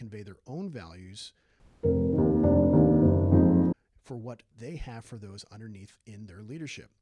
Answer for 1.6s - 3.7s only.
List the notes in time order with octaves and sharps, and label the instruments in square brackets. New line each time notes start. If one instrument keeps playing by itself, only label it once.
[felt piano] F1 A#4
D#3
D#2
F1 D4 D5
D#2 D#3
F#1
F2 F3 G#3 D#4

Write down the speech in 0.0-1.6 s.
convey their own values